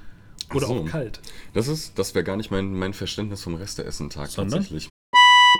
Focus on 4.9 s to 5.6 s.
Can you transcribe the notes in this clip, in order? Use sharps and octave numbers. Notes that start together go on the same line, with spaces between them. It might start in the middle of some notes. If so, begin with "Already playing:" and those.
B5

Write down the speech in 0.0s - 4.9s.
Oder so. auch kalt. Das ist, das wäre gar nicht mein, mein Verständnis vom Reste-Essen-Tag tatsächlich.